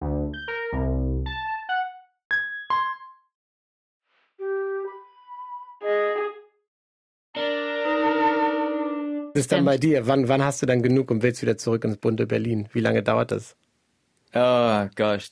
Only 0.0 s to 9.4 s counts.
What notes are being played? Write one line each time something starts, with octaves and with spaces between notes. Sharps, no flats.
D2
G6
A#4
C2
A5
F#5
G#6
C6
G4
B5
G#4 D#5
D4 A#4
D#4 B4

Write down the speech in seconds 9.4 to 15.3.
es dann bei dir? Wann, wann hast du dann genug und willst wieder zurück ins bunte Berlin? Wie lange dauert das? Oh gosh,